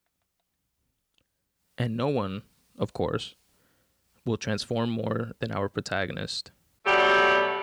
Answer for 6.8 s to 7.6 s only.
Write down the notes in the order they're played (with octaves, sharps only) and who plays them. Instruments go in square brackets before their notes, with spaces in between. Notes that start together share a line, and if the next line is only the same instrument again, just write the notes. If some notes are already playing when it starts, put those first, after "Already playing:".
[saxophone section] B2 F#3 G3 A3 G4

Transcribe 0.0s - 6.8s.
And no one, of course, will transform more than our protagonist,